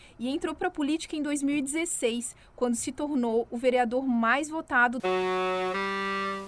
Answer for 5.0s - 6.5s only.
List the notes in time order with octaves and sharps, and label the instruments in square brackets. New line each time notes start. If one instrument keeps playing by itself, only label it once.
[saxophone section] F#3
G3